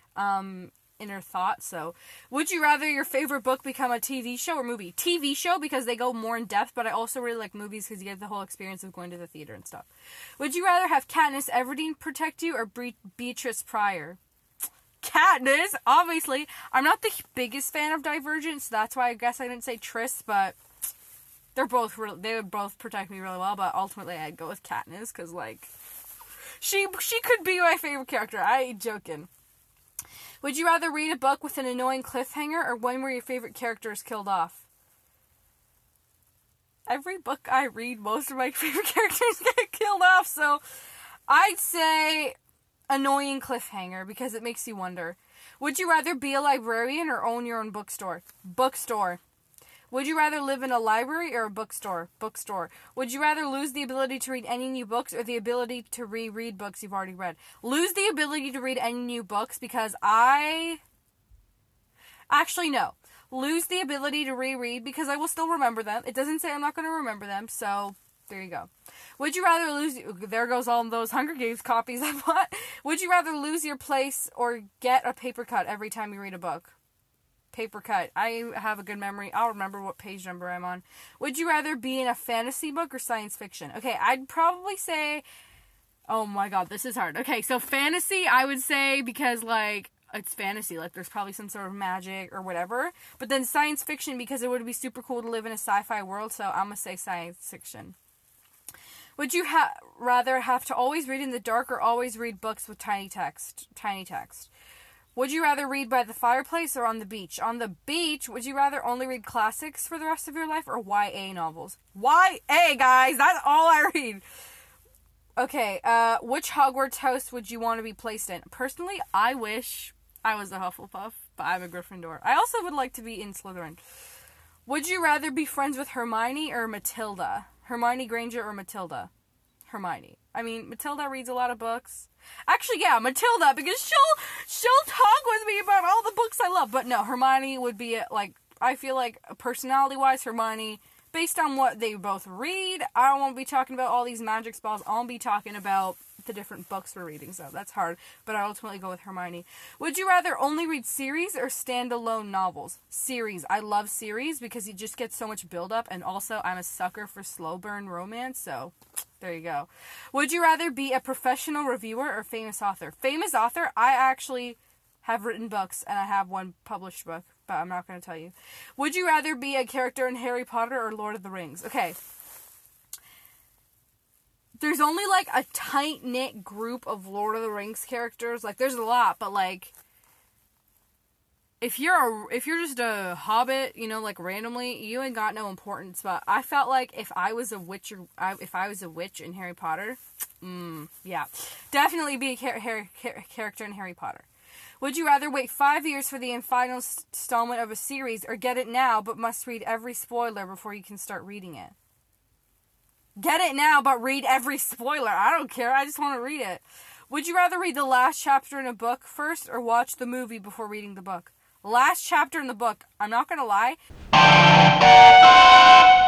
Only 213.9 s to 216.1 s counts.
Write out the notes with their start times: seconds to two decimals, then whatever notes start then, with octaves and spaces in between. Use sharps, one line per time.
214.13 D3 F3 G5
214.81 A#4 D5 F#5
215.23 E4 C5